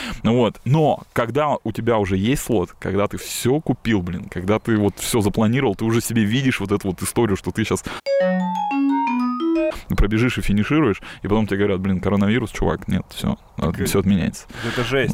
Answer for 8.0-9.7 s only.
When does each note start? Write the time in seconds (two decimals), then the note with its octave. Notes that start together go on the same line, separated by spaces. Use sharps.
8.06 C#5
8.20 F#3
8.40 A5
8.55 G#5
8.71 C#4
8.89 A#5
9.07 B3
9.20 D#6
9.40 E4
9.55 D#5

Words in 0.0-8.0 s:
Вот. Но когда у тебя уже есть слот, когда ты все купил, блин, когда ты вот все запланировал, ты уже себе видишь вот эту вот историю, что ты сейчас